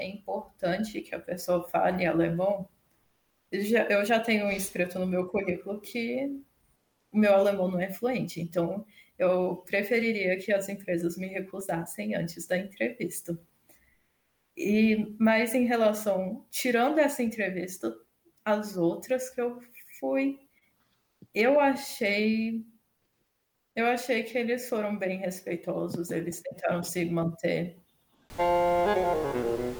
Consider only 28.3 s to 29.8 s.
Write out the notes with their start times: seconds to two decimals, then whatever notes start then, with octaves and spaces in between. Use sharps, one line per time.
28.39 F3
28.86 G#3
28.95 F#3
29.04 F3
29.14 D#3
29.24 C#3
29.33 B2
29.43 A#2
29.57 B2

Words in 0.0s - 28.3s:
é importante que a pessoa fale alemão, já, eu já tenho escrito no meu currículo que o meu alemão não é fluente. Então, eu preferiria que as empresas me recusassem antes da entrevista. E mas em relação, tirando essa entrevista, as outras que eu fui, eu achei eu achei que eles foram bem respeitosos, eles tentaram se manter